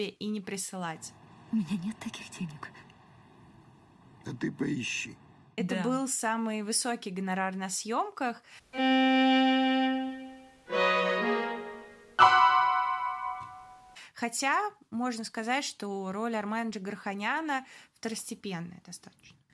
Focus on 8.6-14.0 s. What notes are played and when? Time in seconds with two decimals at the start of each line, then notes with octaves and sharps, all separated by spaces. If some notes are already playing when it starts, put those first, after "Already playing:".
8.76 C4
10.71 F#3 B4 C#5 D#5
11.20 A#3 G#4
12.19 F#5 B5 C6 D6 E6 F#6